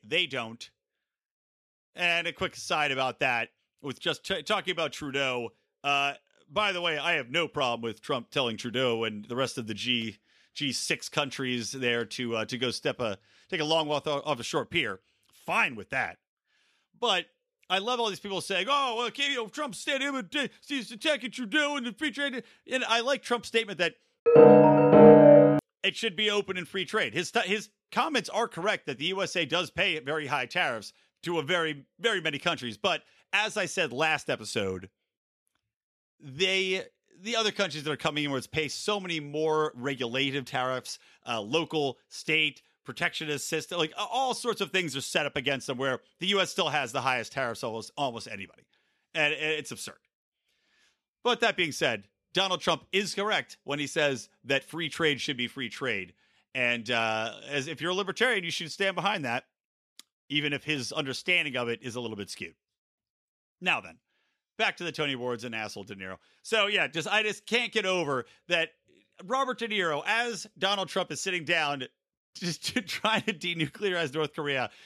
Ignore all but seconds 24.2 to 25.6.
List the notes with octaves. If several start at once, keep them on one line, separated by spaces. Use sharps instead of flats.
A#4
D3 G#3 D#4 B4
B4
A#5
B4
D3 G#3 D#4 A#4
B4
D5
B4